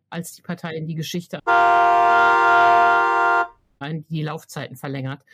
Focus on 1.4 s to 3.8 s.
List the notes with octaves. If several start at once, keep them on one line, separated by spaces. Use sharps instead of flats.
F4 G4 A#4 F5